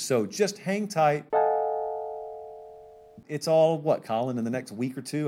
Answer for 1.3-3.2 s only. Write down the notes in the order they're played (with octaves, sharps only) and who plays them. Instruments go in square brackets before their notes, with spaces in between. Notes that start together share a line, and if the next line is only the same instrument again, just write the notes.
[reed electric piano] A4 D#5 F5 F#5 G#5 A5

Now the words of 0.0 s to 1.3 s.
So just hang tight.